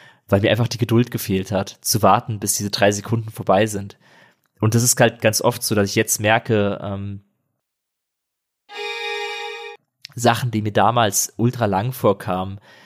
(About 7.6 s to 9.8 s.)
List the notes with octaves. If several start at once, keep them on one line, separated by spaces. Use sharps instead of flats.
G#4 A#4 D6 D#6 A#6